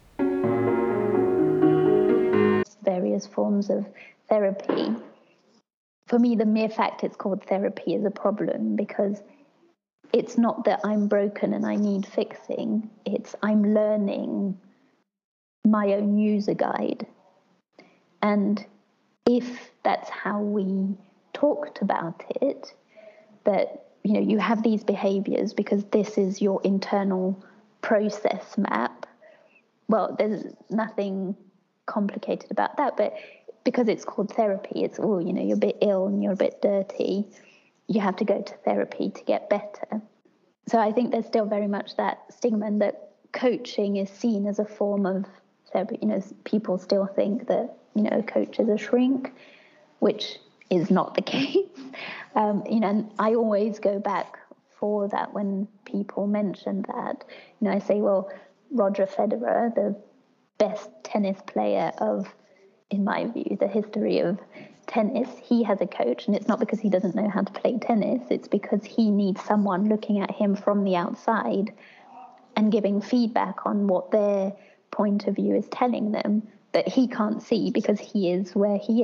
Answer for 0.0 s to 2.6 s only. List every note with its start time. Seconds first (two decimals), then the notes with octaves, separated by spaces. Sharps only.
0.19 C#4 F#4
0.44 A#2
0.67 F4 A#4
0.90 G#3 G#4
1.14 C#4 F#4
1.38 D#3
1.62 D#3 F#4
1.86 G#3
2.09 A#3
2.33 G#2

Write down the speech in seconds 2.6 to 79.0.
various forms of therapy. For me, the mere fact it's called therapy is a problem because it's not that I'm broken and I need fixing, it's I'm learning my own user guide. And if that's how we talked about it, that you know you have these behaviors because this is your internal process map. Well, there's nothing complicated about that, but because it's called therapy, it's oh, you know, you're a bit ill and you're a bit dirty. You have to go to therapy to get better. So I think there's still very much that stigma and that coaching is seen as a form of therapy. You know, people still think that you know, a coach is a shrink, which is not the case. Um, you know, and I always go back for that when people mention that. You know, I say, well, Roger Federer, the best tennis player of, in my view, the history of tennis, he has a coach, and it's not because he doesn't know how to play tennis, it's because he needs someone looking at him from the outside and giving feedback on what their point of view is telling them that he can't see because he is where he